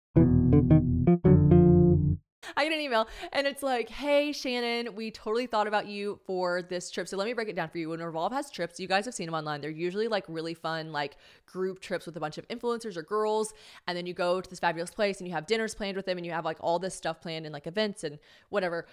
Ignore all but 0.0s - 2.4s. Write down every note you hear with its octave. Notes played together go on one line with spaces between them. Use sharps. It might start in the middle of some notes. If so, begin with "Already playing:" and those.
F1 E2 B2 E3
D3
D#3
F3
F#1 F2 D3 F#3
F3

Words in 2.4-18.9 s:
I get an email and it's like, hey, Shannon, we totally thought about you for this trip. So let me break it down for you. When Revolve has trips, you guys have seen them online. They're usually like really fun, like group trips with a bunch of influencers or girls. And then you go to this fabulous place and you have dinners planned with them and you have like all this stuff planned and like events and whatever.